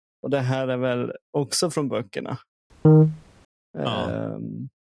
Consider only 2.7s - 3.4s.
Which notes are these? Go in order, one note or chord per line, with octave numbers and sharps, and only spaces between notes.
D#3